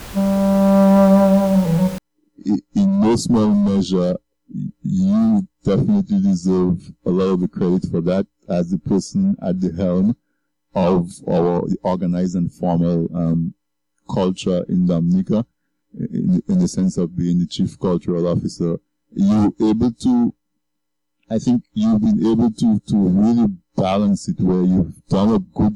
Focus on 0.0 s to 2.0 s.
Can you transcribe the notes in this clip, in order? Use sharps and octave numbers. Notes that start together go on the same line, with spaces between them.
G3
F#3
E3
F#3